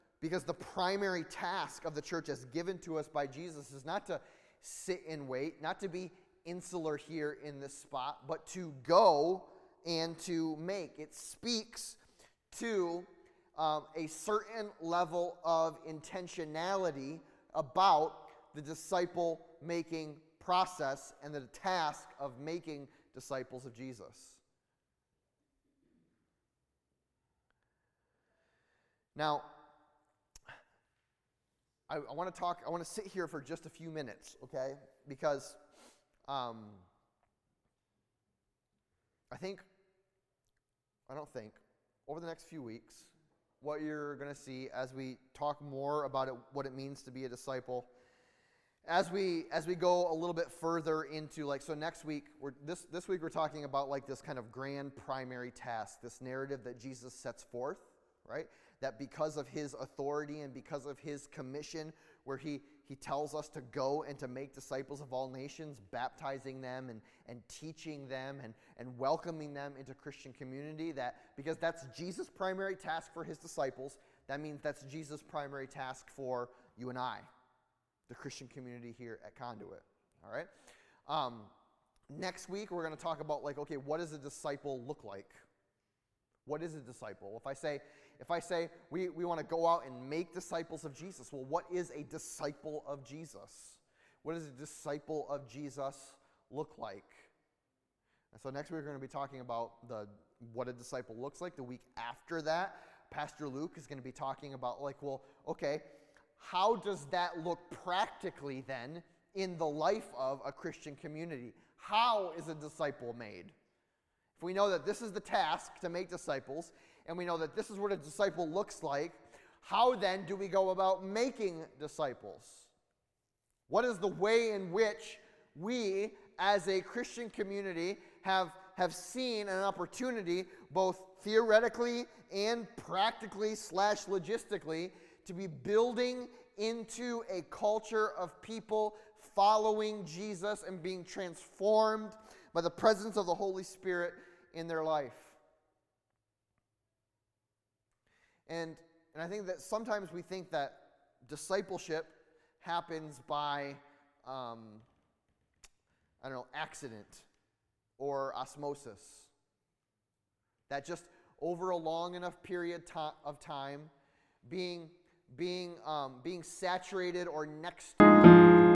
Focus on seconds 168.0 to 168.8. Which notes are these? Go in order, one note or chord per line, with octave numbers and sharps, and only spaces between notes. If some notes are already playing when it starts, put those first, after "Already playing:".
Already playing: F3 G#3 D#4 G#4
F3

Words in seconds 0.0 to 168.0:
because the primary task of the church, as given to us by Jesus, is not to sit and wait, not to be insular here in this spot, but to go and to make. It speaks to um, a certain level of intentionality about the disciple making process and the task of making disciples of Jesus. Now, I, I want to talk, I want to sit here for just a few minutes, okay? Because um, I think, I don't think, over the next few weeks, what you're going to see as we talk more about it, what it means to be a disciple, as we as we go a little bit further into like so next week we're this this week we're talking about like this kind of grand primary task this narrative that jesus sets forth right? That because of his authority and because of his commission, where he, he tells us to go and to make disciples of all nations, baptizing them and, and teaching them and, and welcoming them into Christian community, that because that's Jesus' primary task for his disciples, that means that's Jesus' primary task for you and I, the Christian community here at Conduit. All right? Um, next week, we're going to talk about, like, okay, what does a disciple look like? What is a disciple? If I say, if I say we, we want to go out and make disciples of Jesus, well, what is a disciple of Jesus? What does a disciple of Jesus look like? And so next week we're going to be talking about the what a disciple looks like. The week after that, Pastor Luke is going to be talking about like, well, okay, how does that look practically then in the life of a Christian community? How is a disciple made? If we know that this is the task to make disciples, and we know that this is what a disciple looks like, how then do we go about making disciples? What is the way in which we, as a Christian community, have, have seen an opportunity, both theoretically and practically slash logistically, to be building into a culture of people following Jesus and being transformed by the presence of the Holy Spirit in their life. And, and I think that sometimes we think that discipleship happens by, um, I don't know, accident. or osmosis. That just over a long enough period of time, being, being, um, being saturated or next